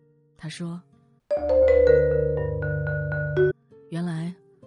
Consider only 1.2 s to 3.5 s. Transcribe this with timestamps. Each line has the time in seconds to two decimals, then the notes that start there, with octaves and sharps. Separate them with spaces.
1.31 D5
1.37 D2
1.49 C5
1.62 D2
1.68 B4
1.87 D3 A#4
2.12 D3
2.37 G2
2.62 D3
2.87 D3
3.12 D3
3.37 F#4